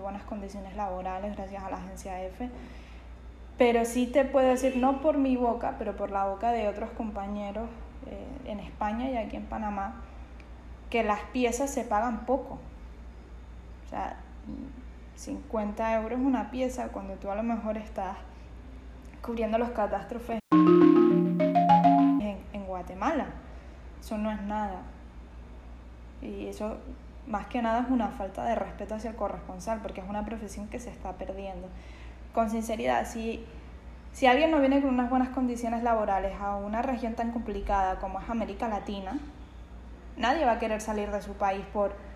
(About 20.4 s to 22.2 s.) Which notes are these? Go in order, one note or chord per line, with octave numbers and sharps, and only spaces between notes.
F3 D#4
F3 F4
C#4 D#4
A#3 F4
F3
F3
C#4 D#5
F3 F5
F3 G#5
C#4 F5
C#4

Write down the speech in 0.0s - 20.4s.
buenas condiciones laborales gracias a la agencia F, pero sí te puedo decir, no por mi boca, pero por la boca de otros compañeros eh, en España y aquí en Panamá, que las piezas se pagan poco. O sea, 50 euros una pieza cuando tú a lo mejor estás cubriendo los catástrofes